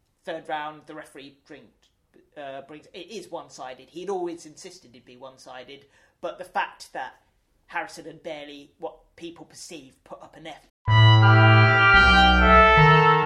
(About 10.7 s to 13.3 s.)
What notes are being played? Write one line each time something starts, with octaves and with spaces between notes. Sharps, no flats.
A2 B5
E4 G4 F6
B1 G5
A4 E5
D#3 A#5